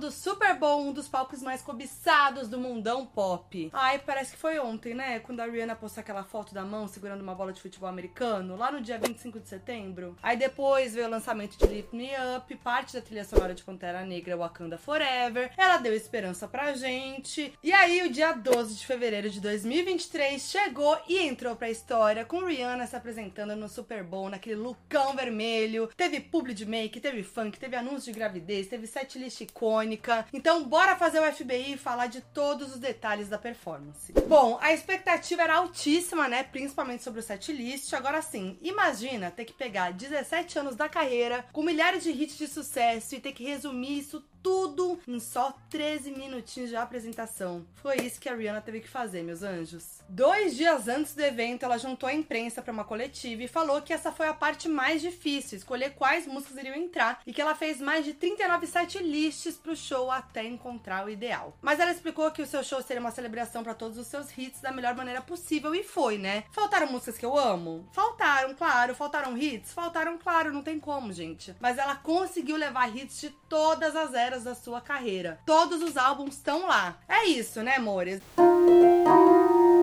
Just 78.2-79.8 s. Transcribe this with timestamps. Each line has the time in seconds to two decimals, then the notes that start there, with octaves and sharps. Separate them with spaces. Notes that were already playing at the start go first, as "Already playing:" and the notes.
78.38 D#4 F4
78.68 E5
78.81 F5 G5
79.06 D#4 E4 F#4
79.27 F4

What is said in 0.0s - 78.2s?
do Super Bowl, um dos palcos mais cobiçados do mundão pop. Ai, parece que foi ontem, né? Quando a Rihanna postou aquela foto da mão segurando uma bola de futebol americano, lá no dia 25 de setembro. Aí depois veio o lançamento de Lift Me Up, parte da trilha sonora de Pantera Negra Wakanda Forever. Ela deu esperança pra gente. E aí, o dia 12 de fevereiro de 2023 chegou e entrou pra história com Rihanna se apresentando no Super Bowl, naquele lookão vermelho. Teve publi de make, teve funk, teve anúncio de gravidez, teve setlist icônica. Então, bora fazer o FBI e falar de todos os detalhes da performance. Bom, a expectativa era altíssima, né? Principalmente sobre o setlist. Agora sim, imagina ter que pegar 17 anos da carreira, com milhares de hits de sucesso e ter que resumir isso tudo em só 13 minutinhos de apresentação. Foi isso que a Rihanna teve que fazer, meus anjos. Dois dias antes do evento, ela juntou a imprensa para uma coletiva e falou que essa foi a parte mais difícil, escolher quais músicas iriam entrar, e que ela fez mais de 39 set lists pro show até encontrar o ideal. Mas ela explicou que o seu show seria uma celebração para todos os seus hits da melhor maneira possível e foi, né? Faltaram músicas que eu amo? Faltaram, claro. Faltaram hits? Faltaram, claro, não tem como, gente. Mas ela conseguiu levar hits de todas as eras eras da sua carreira. Todos os álbuns estão lá. É isso, né, amores?